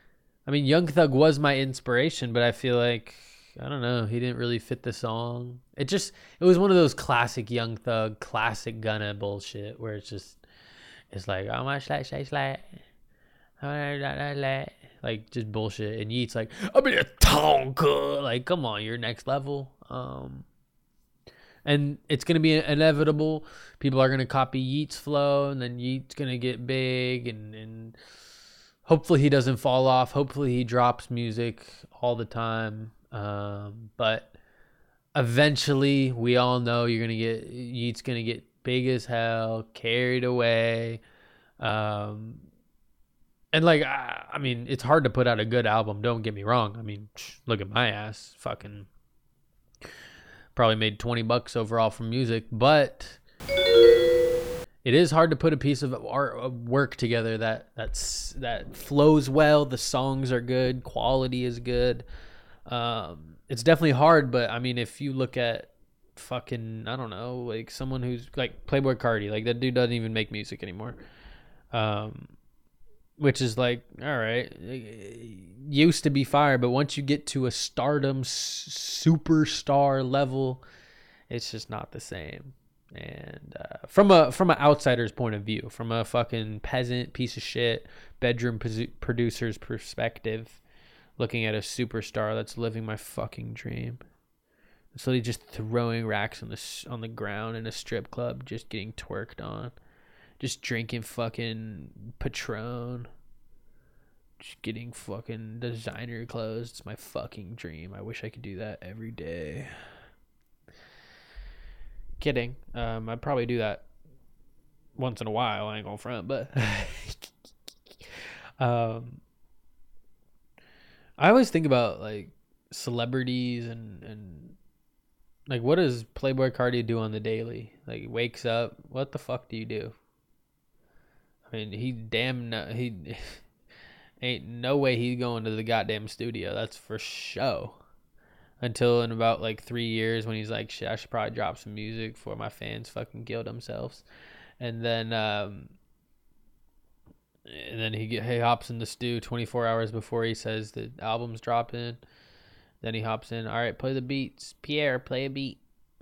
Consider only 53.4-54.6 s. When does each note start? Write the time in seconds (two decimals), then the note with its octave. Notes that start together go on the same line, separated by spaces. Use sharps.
53.49 C#5
53.57 F#4
53.66 A#4
53.74 F4
53.83 B4